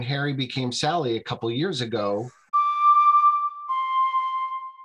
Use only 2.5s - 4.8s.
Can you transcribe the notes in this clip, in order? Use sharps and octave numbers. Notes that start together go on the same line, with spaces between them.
D6
C6